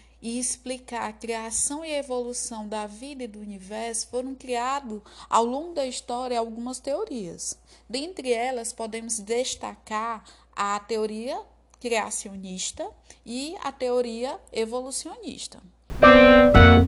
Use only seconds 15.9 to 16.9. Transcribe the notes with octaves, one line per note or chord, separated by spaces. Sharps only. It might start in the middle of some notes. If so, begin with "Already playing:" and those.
B3 C4 D5
F2 B2 A#3 C4 E5 F#5